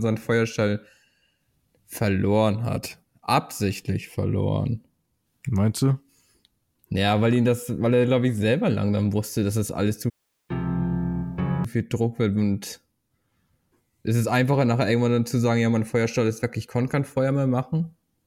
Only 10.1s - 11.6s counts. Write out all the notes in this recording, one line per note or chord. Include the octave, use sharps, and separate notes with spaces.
C#2 C3 F3
F1 F2 C#3 F#3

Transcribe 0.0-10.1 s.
seinen Feuerstall verloren hat. Absichtlich verloren. Meinst du? Ja, weil ihn das, weil er, glaube ich, selber langsam wusste, dass das alles zu